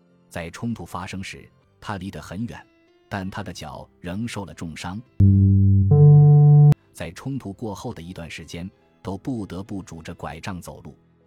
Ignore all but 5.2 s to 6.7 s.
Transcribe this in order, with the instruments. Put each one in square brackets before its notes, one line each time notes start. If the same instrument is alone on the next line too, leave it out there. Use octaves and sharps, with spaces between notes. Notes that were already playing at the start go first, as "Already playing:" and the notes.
Already playing: [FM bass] G2
[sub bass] D3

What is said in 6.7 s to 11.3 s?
在冲突过后的一段时间都不得不拄着拐杖走路。